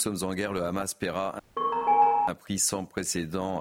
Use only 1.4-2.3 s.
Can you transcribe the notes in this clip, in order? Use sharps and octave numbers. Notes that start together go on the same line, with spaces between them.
A#4 C#6
A#5
A#4 G#5
A#5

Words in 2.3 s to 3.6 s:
un prix sans précédent,